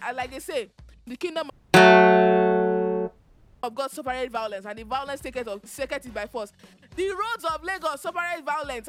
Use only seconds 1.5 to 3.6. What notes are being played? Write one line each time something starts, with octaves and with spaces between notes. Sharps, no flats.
F#3 A3